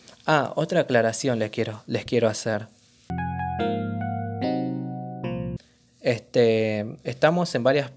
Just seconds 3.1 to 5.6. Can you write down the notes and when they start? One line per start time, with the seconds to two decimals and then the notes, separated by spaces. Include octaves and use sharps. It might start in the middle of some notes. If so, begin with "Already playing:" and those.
Already playing: F2 C3 F3 F#5
3.18 G#5
3.39 G#5
3.59 G#2 F3 A#3 F5
4.01 F#5
4.41 C3 F#3 C4 D#4
5.23 C2 A#2 F3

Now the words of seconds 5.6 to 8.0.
Este, estamos en varias.